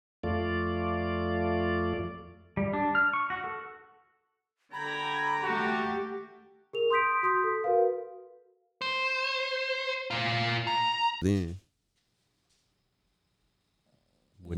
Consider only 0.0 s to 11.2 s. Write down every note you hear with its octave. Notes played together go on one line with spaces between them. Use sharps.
F2 A3 F4 D5
G3
D4
F6
C#6
F#4
A4
D3 G5 A#5 B5 G#6
A3 F#4 G4 F#5
G#4 A#4 F7
C6 D#6 G6 B6 D7
F#4 C6 D#6 G6 B6
A4
F#4 A#4 B4 F5
C5
A#2 F4
A#5